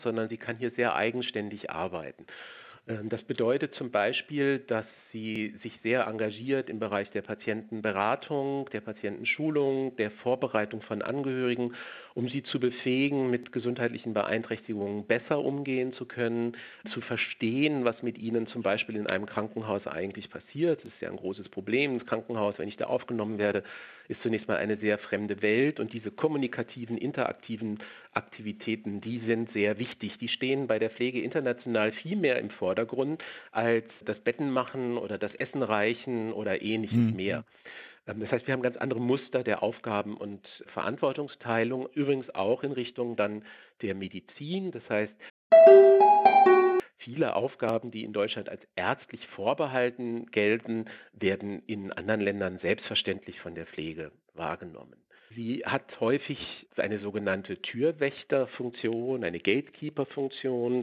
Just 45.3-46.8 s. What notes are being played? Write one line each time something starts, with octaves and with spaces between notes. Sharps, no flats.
E5
G4
G#5
G5
F#4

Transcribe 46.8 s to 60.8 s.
viele Aufgaben, die in Deutschland als ärztlich vorbehalten gelten, werden in anderen Ländern selbstverständlich von der Pflege wahrgenommen. Sie hat häufig eine sogenannte Türwächterfunktion, eine Gatekeeper-Funktion.